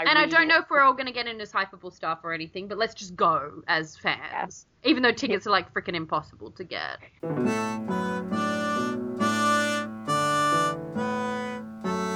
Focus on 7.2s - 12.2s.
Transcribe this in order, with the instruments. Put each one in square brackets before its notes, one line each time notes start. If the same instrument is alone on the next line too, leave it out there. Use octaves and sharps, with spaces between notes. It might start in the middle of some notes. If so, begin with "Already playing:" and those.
[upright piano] E3
D3
B2
[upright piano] A2 [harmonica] A3 A4
[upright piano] F#2 [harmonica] B3 B4
[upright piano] A2 [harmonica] D4 D5
[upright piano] B2
[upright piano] A2 [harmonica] D4 D5
[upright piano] D3 [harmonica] D4 D5
[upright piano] E3
[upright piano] A2 [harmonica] B3 B4
[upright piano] F#2 [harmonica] A3 A4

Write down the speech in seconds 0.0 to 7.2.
I and I don't know if we're all going to get in as Hypable stuff or anything, but let's just go as fans. Yes. Even though tickets are like freaking impossible to get.